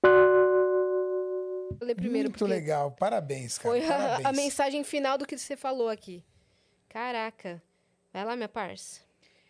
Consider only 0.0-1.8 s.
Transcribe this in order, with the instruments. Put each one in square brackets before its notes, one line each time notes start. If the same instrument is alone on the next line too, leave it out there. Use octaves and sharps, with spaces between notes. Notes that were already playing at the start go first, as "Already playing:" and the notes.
[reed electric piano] F#4 D5 C6 F#6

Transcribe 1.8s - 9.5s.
ler primeiro. Muito legal. Parabéns, cara. Foi a, Parabéns. a mensagem final do que você falou aqui. Caraca. Vai lá, minha parça.